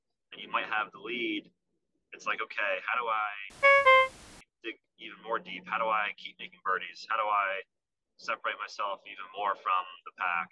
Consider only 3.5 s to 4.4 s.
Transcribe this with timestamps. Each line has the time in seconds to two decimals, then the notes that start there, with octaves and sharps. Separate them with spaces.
3.63 C#5
3.86 C5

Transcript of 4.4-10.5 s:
dig even more deep? How do I keep making birdies? How do I separate myself even more from the pack?